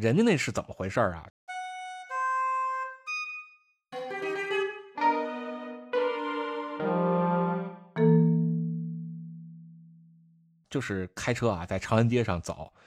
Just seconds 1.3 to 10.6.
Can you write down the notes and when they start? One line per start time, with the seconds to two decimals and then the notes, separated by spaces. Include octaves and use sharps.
1.49 F#5
2.10 C5
3.07 D#6
3.92 B3
4.10 G4
4.22 D#4
4.35 G4
4.51 G#4
4.98 B3 D4 A#4 D#5
5.93 D4 A#4 B4 C6
6.79 D#3 F3 G3
7.96 E3 A#3 A4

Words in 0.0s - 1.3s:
人家那是怎么回事啊？